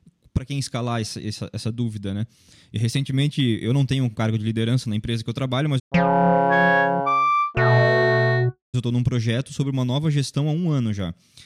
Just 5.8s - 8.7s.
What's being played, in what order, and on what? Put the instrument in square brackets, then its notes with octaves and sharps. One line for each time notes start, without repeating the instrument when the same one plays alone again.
[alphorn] C#3 [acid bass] F3
[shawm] C#5
D6
[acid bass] B2 [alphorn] A3 [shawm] F#4